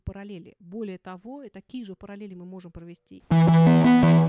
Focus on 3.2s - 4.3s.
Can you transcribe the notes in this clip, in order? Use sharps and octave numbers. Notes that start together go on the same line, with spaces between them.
E3
E3
B3
B3
E3